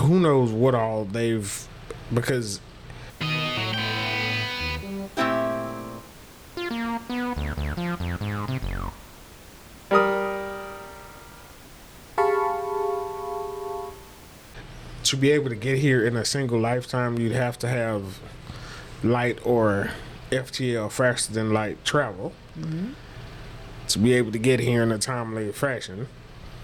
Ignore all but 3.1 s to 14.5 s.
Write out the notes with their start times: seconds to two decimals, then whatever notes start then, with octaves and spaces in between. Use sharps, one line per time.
3.21 B2 D#3 D#5
3.57 A2 F#3
3.74 B3 G5
4.60 D#2
4.83 G3
5.17 A#2 A3 C4 E4 G4
6.57 F4
6.71 A#3
7.10 B3
7.37 D2
7.57 D2
7.77 F3
8.00 F2
8.21 G#2
8.48 C3
8.62 F#1
9.91 G3 A#4 D#6
12.18 G4 G#4 F5 A5 B5 C#6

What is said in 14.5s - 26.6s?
to be able to get here in a single lifetime, you'd have to have light or FTL faster than light travel mm-hmm. to be able to get here in a timely fashion.